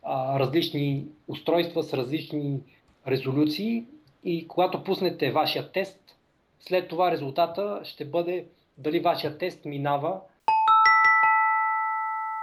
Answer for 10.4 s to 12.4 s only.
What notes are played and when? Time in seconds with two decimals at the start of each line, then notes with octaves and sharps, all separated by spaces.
10.48 A5
10.68 E6
10.86 B6
11.05 B6
11.23 A5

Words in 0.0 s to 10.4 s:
различни устройства с различни резолюции и когато пуснете вашия тест, след това резултата ще бъде дали вашия тест минава